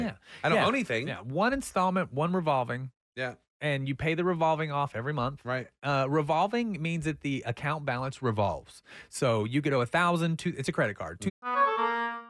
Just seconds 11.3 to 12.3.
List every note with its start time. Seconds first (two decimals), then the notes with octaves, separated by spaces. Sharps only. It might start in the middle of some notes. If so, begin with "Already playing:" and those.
11.44 B3
11.55 C#5
11.66 A4
11.77 A#3